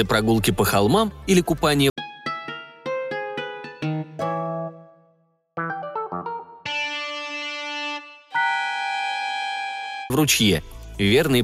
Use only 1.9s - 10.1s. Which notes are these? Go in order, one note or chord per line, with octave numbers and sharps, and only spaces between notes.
G#5
E5
A#4
C5
G#4
B4
A5
D#3
E3 C#5 E5
E3
G5
D5
A4
F2
A#4
D4
G5 G#5 A#5 F#6 B6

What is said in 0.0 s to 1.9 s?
прогулки по холмам или купания